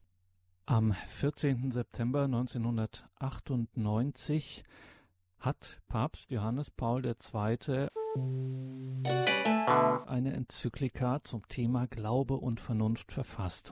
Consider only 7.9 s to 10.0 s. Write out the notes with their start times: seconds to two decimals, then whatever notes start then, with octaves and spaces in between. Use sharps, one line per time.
7.96 A4
8.15 C3
9.05 F#4 D5 F#5
9.27 G3 C#4 B4 D5
9.45 A3 E5 G#5
9.68 B2 D3 B4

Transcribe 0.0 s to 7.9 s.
Am 14. September 1998 hat Papst Johannes Paul II.